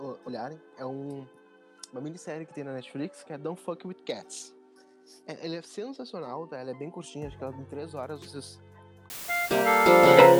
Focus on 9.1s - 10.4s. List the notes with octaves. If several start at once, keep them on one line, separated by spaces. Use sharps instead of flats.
F5
C3 G3 A#3 G4
A4 F5
F3 G3 D4
C#3 F3 F#5
B4 C5 A#5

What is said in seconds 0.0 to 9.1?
olharem é um, uma minissérie que tem na Netflix que é Don't Fuck With Cats. É, ela é sensacional, tá? Ela é bem curtinha, acho que ela tem três horas, vocês